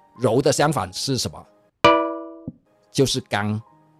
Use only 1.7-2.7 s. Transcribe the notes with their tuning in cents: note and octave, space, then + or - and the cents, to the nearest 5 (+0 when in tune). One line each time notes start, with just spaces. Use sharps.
E4 +0 B4 -30 D5 +0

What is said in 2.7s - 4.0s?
就是刚。